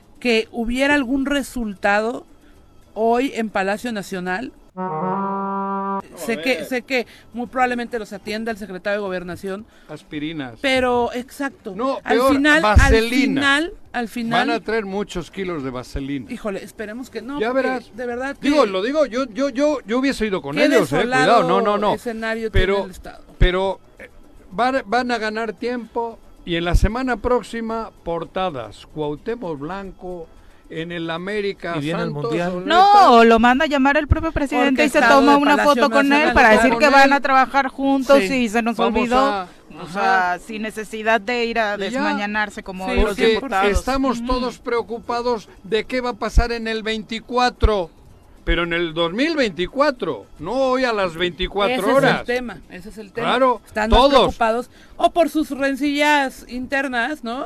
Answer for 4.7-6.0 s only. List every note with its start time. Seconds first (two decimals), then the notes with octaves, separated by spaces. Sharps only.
4.77 F#3
4.89 D#3
5.01 F#3
5.13 G3